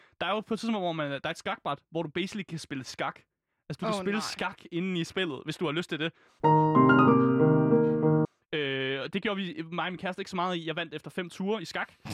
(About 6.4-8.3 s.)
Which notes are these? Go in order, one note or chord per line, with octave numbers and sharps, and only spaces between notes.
D#3 A#5
C3 C6
F6
D#6
A#3 D6
D#3
A#3
D#3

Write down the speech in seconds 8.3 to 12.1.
Øh, og det gjorde vi, mig og min kæreste ikke så meget i. Jeg vandt efter fem ture i skak.